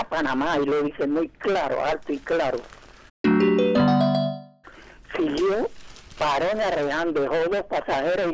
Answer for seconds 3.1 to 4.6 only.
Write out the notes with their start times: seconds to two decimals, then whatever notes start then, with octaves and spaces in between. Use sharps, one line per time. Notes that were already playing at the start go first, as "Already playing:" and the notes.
3.24 F#3 A3 D4 F#4
3.40 G4
3.59 B4
3.75 D3 G3 B3 D5
3.88 F#5
4.01 E5
4.15 E5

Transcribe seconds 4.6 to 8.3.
Siguió, paró en Arreán, dejó dos pasajeros